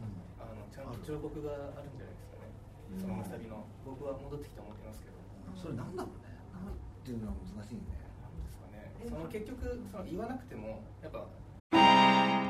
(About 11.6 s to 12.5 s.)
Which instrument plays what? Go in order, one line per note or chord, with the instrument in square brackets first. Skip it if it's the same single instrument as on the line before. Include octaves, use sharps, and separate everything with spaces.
[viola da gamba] C3 G3 G#3 [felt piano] E4 [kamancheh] G5 A#5